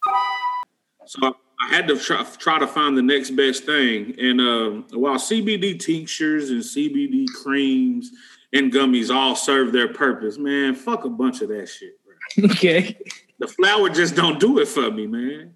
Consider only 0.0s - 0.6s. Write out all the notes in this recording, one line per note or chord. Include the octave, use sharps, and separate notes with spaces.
D#6
G5
B5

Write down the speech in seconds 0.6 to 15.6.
So I, had to try, try to find the next best thing. And uh, while CBD tinctures and CBD creams and gummies all serve their purpose, man, fuck a bunch of that shit. Bro. Okay the flower just don't do it for me, man.